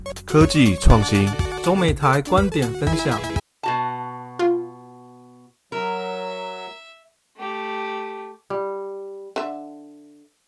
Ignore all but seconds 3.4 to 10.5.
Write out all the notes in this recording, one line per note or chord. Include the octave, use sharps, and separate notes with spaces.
B2 F#4 A5
F4
F#3 A#4 E5
A3 G4
G3
D3 E5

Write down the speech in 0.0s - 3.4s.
科技创新中美台观点分享。